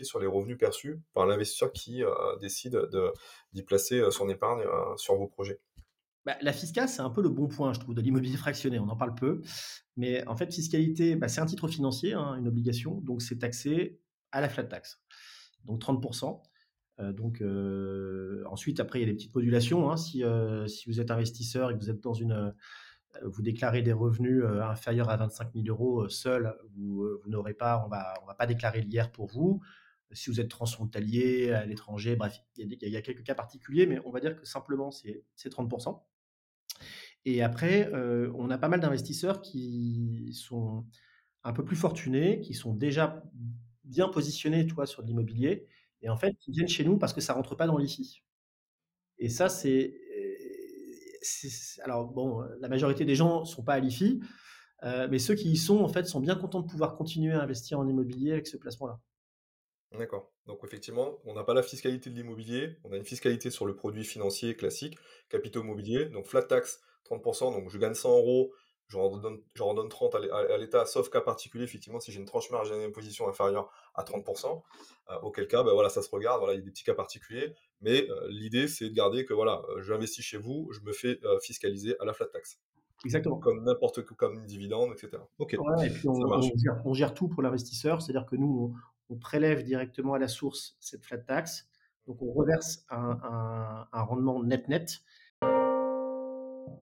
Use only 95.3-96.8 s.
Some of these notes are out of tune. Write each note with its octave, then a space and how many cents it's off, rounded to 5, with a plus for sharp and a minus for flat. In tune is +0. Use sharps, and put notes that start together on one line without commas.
C4 +0 A#4 +0 D5 +0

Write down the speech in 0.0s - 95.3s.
sur les revenus perçus par l'investisseur qui décide d'y placer son épargne sur vos projets? Bah, la fiscale, c'est un peu le bon point, je trouve, de l'immobilier fractionné. On en parle peu. Mais en fait, fiscalité, bah, c'est un titre financier, hein, une obligation. Donc, c'est taxé à la flat tax. Donc 30%. Euh, donc euh, ensuite, après, il y a des petites modulations. Hein. Si, euh, si vous êtes investisseur et que vous êtes dans une, vous déclarez des revenus inférieurs à 25 000 euros seul, vous, vous n'aurez pas, on va, on va pas déclarer l'IR pour vous. Si vous êtes transfrontalier à l'étranger, bref, il y, il y, a, quelques cas particuliers, mais on va dire que simplement c'est 30%. Et après, on a pas mal d'investisseurs qui sont un peu plus fortunés, qui sont déjà bien positionnés, toi, sur l'immobilier, et en fait, ils viennent chez nous parce que ça rentre pas dans l'IFI. Et ça, c'est, alors bon, la majorité des gens sont pas à l'IFI, euh, mais ceux qui y sont, en fait, sont bien contents de pouvoir continuer à investir en immobilier avec ce placement-là. D'accord. Donc effectivement, on n'a pas la fiscalité de l'immobilier, on a une fiscalité sur le produit financier classique, capitaux immobiliers, donc flat tax 30%, donc je gagne 100 euros, j'en redonne, 30 à l'État, sauf cas particulier, effectivement, si j'ai une tranche marge d'imposition inférieure à 30%, euh, auquel cas, ben voilà, ça se regarde, voilà, il y a des petits cas particuliers, mais euh, l'idée, c'est de garder que, voilà, euh, j'investis chez vous, je me fais fiscaliser à la flat tax. Exactement. Comme n'importe quoi, comme dividende, etc. Ok. Ouais, et puis on, gère, tout pour l'investisseur, c'est-à-dire que nous, on, prélève directement à la source cette flat tax, donc on reverse un, un, rendement net-net,